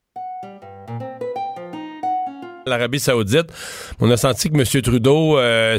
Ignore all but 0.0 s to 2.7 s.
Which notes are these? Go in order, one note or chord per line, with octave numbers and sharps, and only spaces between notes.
F#5
G3
G2
A#2
C4
B4
G5
F3
D#4
F#5
C#4
F4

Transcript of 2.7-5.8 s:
l'Arabie Saoudite. On a senti que M. Trudeau, euh,